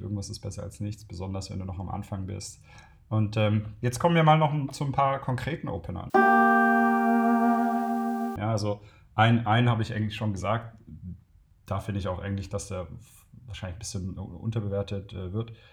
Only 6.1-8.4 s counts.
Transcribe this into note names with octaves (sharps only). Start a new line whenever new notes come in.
A#3 G4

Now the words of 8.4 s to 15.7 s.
Ja, also einen, einen habe ich eigentlich schon gesagt. Da finde ich auch eigentlich, dass der wahrscheinlich ein bisschen unterbewertet äh, wird.